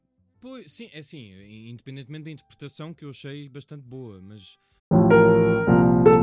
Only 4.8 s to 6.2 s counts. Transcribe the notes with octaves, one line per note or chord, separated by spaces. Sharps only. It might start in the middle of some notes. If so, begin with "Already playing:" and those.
A1 A2 F3
A#4
C2 A#2 F3
A4